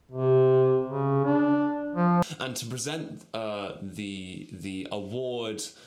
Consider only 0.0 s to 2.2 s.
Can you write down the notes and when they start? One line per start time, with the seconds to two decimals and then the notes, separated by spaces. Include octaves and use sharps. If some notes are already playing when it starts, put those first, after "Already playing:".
0.12 C3
0.89 C#3
1.25 D4
1.96 F3